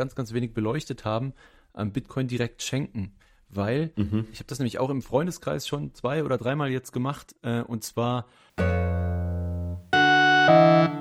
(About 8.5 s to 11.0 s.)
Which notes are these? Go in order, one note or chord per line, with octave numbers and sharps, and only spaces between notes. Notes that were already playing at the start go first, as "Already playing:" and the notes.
F2 B4 C#5
D3 F#4 F#5
E3 D#5 F#5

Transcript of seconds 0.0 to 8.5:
ganz, ganz wenig beleuchtet haben, am Bitcoin direkt schenken weil mhm. ich habe das nämlich auch im Freundeskreis schon zwei oder dreimal jetzt gemacht äh, und zwar